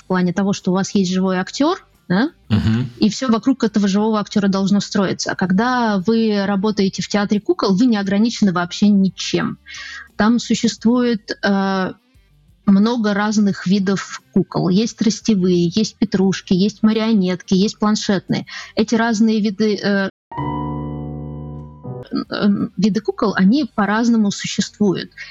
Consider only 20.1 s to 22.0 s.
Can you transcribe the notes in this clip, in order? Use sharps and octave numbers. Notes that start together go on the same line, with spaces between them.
A#5
D2 D3 A#3 B5
B2 G3 B3